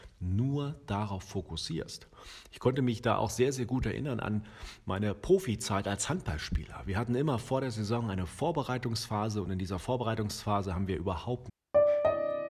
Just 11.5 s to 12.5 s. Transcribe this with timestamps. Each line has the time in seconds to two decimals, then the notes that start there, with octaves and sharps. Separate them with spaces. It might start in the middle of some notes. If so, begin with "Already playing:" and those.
11.74 D5
12.05 D#5